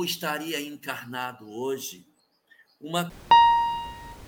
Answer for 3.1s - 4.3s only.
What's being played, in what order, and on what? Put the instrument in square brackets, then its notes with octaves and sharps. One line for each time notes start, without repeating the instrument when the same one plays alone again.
[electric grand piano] A#5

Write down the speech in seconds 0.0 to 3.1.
estaria encarnado hoje uma